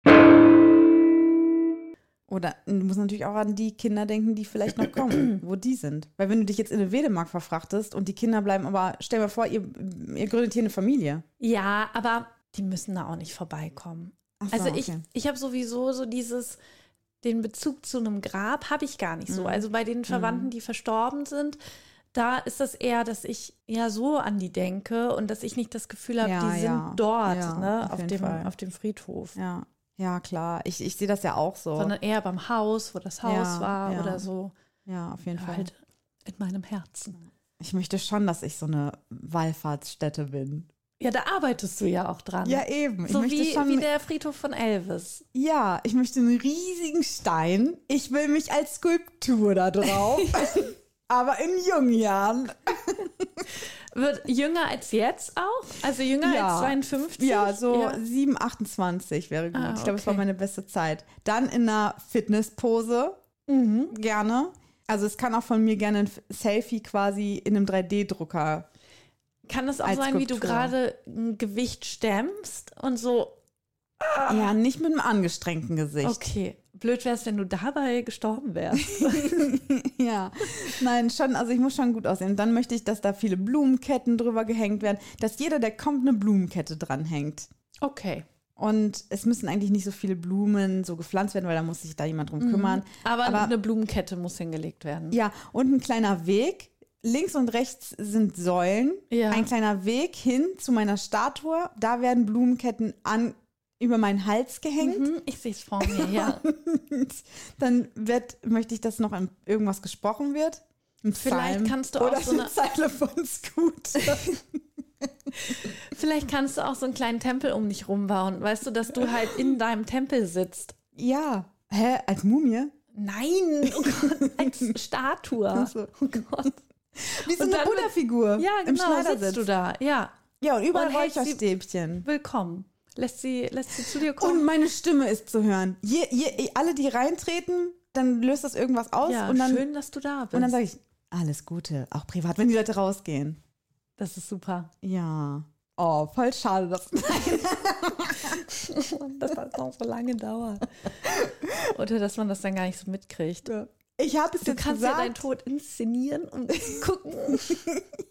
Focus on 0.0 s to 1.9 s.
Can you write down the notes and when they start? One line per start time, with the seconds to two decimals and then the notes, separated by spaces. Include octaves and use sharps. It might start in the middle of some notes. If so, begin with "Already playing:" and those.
0.06 D4 E4 A4 C5 D#5